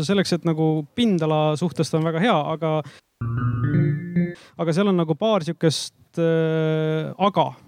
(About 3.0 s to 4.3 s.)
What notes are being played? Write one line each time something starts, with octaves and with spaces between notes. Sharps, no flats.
A#2
B2
B2
D3
F3
F3